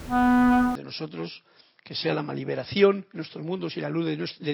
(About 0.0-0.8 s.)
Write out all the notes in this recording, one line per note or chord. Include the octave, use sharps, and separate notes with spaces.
B3